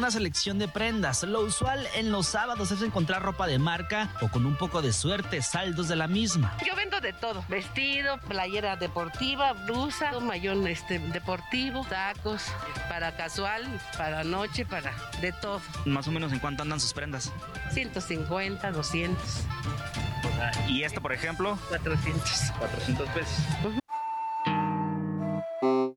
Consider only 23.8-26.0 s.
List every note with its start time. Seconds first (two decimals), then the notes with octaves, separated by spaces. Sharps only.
23.90 A5
24.47 G2 D#3
25.19 E5
25.62 C3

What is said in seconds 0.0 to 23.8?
una selección de prendas. Lo usual en los sábados es encontrar ropa de marca o con un poco de suerte, saldos de la misma. Yo vendo de todo, vestido, playera deportiva, blusa, mayón este, deportivo, tacos para casual, para noche, para de todo. Más o menos en cuánto andan sus prendas. 150, 200. ¿Y esto, por ejemplo? 400. 400 pesos.